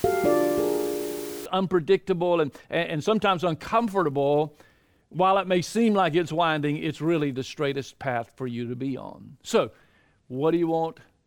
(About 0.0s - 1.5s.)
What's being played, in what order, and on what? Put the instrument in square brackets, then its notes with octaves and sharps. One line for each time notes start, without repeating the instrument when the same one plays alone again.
[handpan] F#4 G4 A4 F5
D4 F4 A4 D5
G#4 A#4